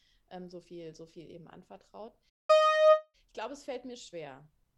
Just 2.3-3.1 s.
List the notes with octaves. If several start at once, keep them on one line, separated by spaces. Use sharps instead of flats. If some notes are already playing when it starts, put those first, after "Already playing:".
D#5